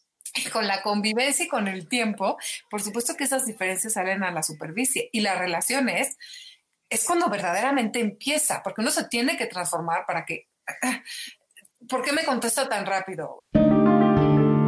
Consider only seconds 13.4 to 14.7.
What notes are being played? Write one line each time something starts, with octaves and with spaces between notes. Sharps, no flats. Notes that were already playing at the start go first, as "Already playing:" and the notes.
D3 A3 D4 D#4
G4
F4
G4
D3 A3 D4 A4
A4